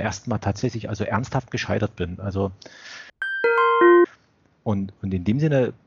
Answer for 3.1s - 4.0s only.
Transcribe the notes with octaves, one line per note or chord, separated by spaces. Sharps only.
G6
A#4
C6
F4